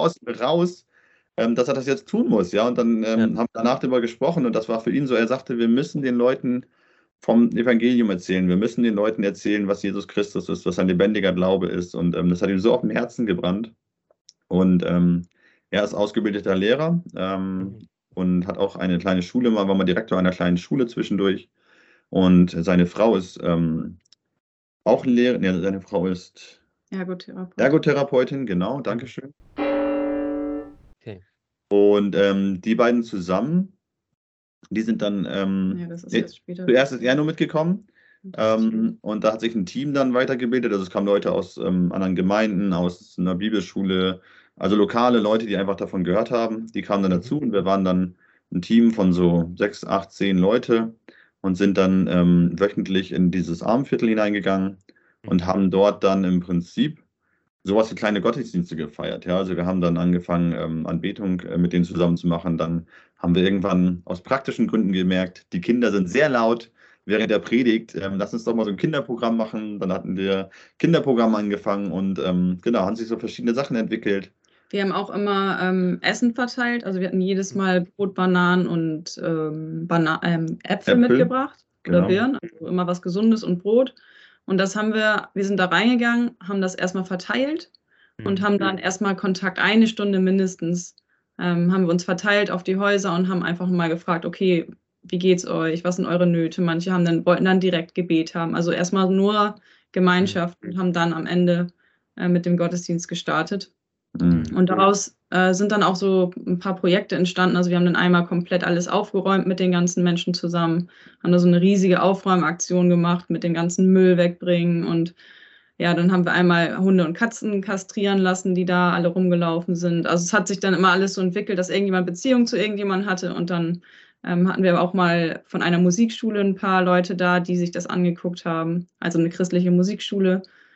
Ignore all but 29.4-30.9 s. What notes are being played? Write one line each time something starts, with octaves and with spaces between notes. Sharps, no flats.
D3 D4 G4 C#5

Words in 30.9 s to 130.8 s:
Okay. Und ähm, die beiden zusammen, die sind dann ähm, ja, das ist jetzt später. zuerst ist er nur mitgekommen. Ähm, und da hat sich ein Team dann weitergebildet. Also es kamen Leute aus ähm, anderen Gemeinden, aus einer Bibelschule, also lokale Leute, die einfach davon gehört haben. Die kamen dann mhm. dazu und wir waren dann ein Team von so sechs, acht, zehn Leute und sind dann ähm, wöchentlich in dieses Armviertel hineingegangen und haben dort dann im Prinzip sowas wie kleine Gottesdienste gefeiert. Ja, also wir haben dann angefangen, ähm, Anbetung äh, mit denen zusammen zu machen. Dann haben wir irgendwann aus praktischen Gründen gemerkt, die Kinder sind sehr laut während der Predigt. Ähm, lass uns doch mal so ein Kinderprogramm machen. Dann hatten wir Kinderprogramm angefangen und ähm, genau, haben sich so verschiedene Sachen entwickelt. Wir haben auch immer ähm, Essen verteilt. Also wir hatten jedes Mal Brot, Bananen und ähm, Bana ähm, Äpfel, Äpfel, mitgebracht oder genau. Birnen. Also immer was Gesundes und Brot. Und das haben wir, wir sind da reingegangen, haben das erstmal verteilt und mhm. haben dann erstmal Kontakt, eine Stunde mindestens, ähm, haben wir uns verteilt auf die Häuser und haben einfach mal gefragt, okay, wie geht's euch? Was sind eure Nöte? Manche haben dann, wollten dann direkt Gebet haben. Also erstmal nur Gemeinschaft und haben dann am Ende äh, mit dem Gottesdienst gestartet. Mhm. Und daraus äh, sind dann auch so ein paar Projekte entstanden. Also wir haben dann einmal komplett alles aufgeräumt mit den ganzen Menschen zusammen, haben da so eine riesige Aufräumaktion gemacht mit dem ganzen Müll wegbringen und ja, dann haben wir einmal Hunde und Katzen kastrieren lassen, die da alle rumgelaufen sind. Also es hat sich dann immer alles so entwickelt, dass irgendjemand Beziehung zu irgendjemand hatte und dann ähm, hatten wir auch mal von einer Musikschule ein paar Leute da, die sich das angeguckt haben, also eine christliche Musikschule.